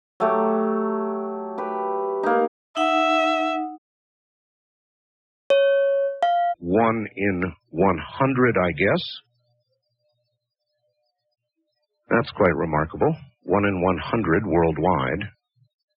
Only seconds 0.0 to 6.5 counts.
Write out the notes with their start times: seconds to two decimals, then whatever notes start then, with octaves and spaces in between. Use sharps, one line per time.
0.20 F#3 A3 G4
1.58 G4 B4
2.23 A#3 D#4
2.77 D#4 E5 F#5
5.50 C#5
6.23 F5